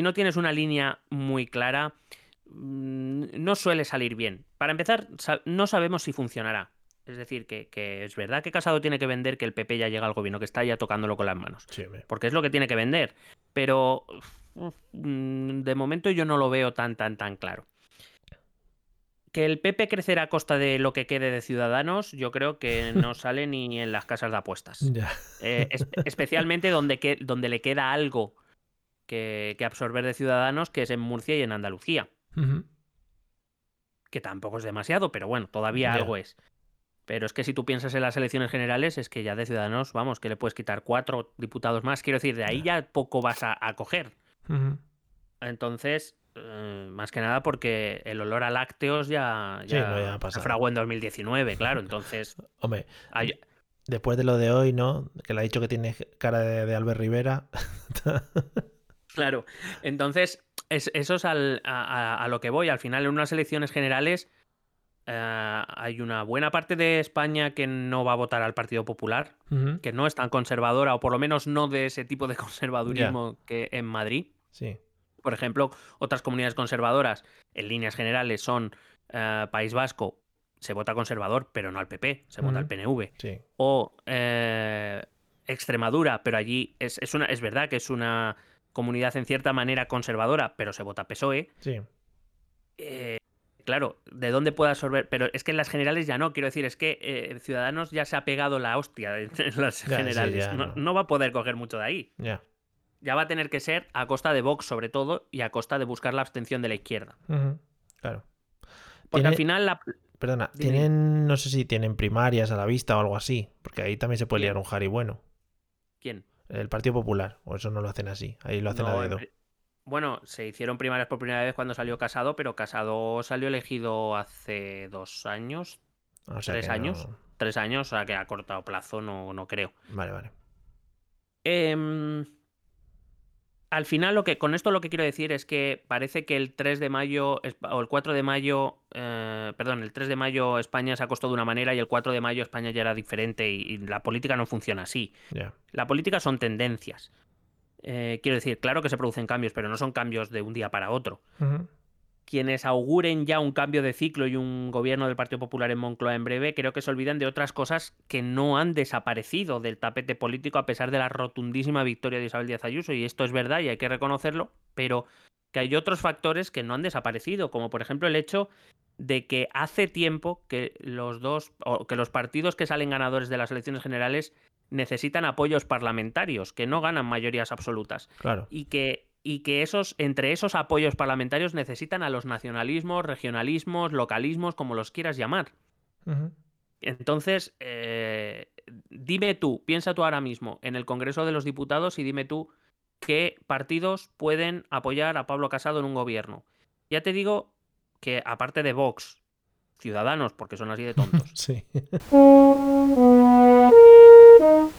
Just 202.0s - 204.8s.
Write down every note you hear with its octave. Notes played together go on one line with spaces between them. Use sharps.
C#4
C#4
B3
A#4
D#4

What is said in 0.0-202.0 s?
no tienes una línea muy clara, mm, no suele salir bien. Para empezar, no sabemos si funcionará. Es decir, que, es verdad que Casado tiene que vender que el PP ya llega al gobierno, que está ya tocándolo con las manos. porque es lo que tiene que vender. Pero mm, de momento yo no lo veo tan, tan, tan claro que el PP crecerá a costa de lo que quede de Ciudadanos, yo creo que no sale ni en las casas de apuestas. Eh, especialmente donde, donde le queda algo que, absorber de Ciudadanos, que es en Murcia y en Andalucía. Que tampoco es demasiado, pero bueno, todavía algo es. Pero es que si tú piensas en las elecciones generales, es que ya de Ciudadanos, vamos, que le puedes quitar cuatro diputados más. Quiero decir, de ahí ya poco vas a, coger. Entonces, eh, más que nada porque el olor a lácteos ya, ya, se fraguó en 2019, claro. Entonces. Hombre. Después de lo de hoy, ¿no? Que le ha dicho que tiene cara de, Albert Rivera. claro. Entonces, eso es a, lo que voy. Al final, en unas elecciones generales. Eh, hay una buena parte de España que no va a votar al Partido Popular, que no es tan conservadora, o por lo menos no de ese tipo de conservadurismo que en Madrid. Sí. Por ejemplo, otras comunidades conservadoras, en líneas generales, son eh, País Vasco, se vota conservador, pero no al PP, se vota al PNV. O eh, Extremadura, pero allí es, una, es verdad que es una comunidad en cierta manera conservadora, pero se vota PSOE. Sí. Eh, claro, ¿de dónde puede absorber? Pero es que en las generales ya no, quiero decir, es que Ciudadanos ya se ha pegado la hostia en las generales. no, va a poder coger mucho de ahí. Ya ya va a tener que ser a costa de Vox, sobre todo, y a costa de buscar la abstención de la izquierda. Claro. Porque al final la. Perdona, tienen, no sé si tienen primarias a la vista o algo así, porque ahí también se puede liar un Jari bueno. ¿Quién? El Partido Popular, o eso no lo hacen así, ahí lo hacen a dedo. Bueno, se hicieron primarias por primera vez cuando salió Casado, pero Casado salió elegido hace dos años, tres años, tres años, o sea que a cortado plazo no, no creo. Vale, vale. Eh, al final, lo que, con esto lo que quiero decir es que parece que el 3 de mayo o el 4 de mayo, eh, perdón, el 3 de mayo España se acostó de una manera y el 4 de mayo España ya era diferente y, la política no funciona así. La política son tendencias. Eh, quiero decir, claro que se producen cambios, pero no son cambios de un día para otro quienes auguren ya un cambio de ciclo y un gobierno del Partido Popular en Moncloa en breve, creo que se olvidan de otras cosas que no han desaparecido del tapete político a pesar de la rotundísima victoria de Isabel Díaz Ayuso, y esto es verdad y hay que reconocerlo, pero que hay otros factores que no han desaparecido, como por ejemplo el hecho de que hace tiempo que los dos o que los partidos que salen ganadores de las elecciones generales necesitan apoyos parlamentarios, que no ganan mayorías absolutas. Claro. Y que y que esos, entre esos apoyos parlamentarios necesitan a los nacionalismos, regionalismos, localismos, como los quieras llamar. Entonces, eh, dime tú, piensa tú ahora mismo en el Congreso de los Diputados y dime tú qué partidos pueden apoyar a Pablo Casado en un gobierno. Ya te digo que aparte de Vox, Ciudadanos, porque son así de tontos, sí.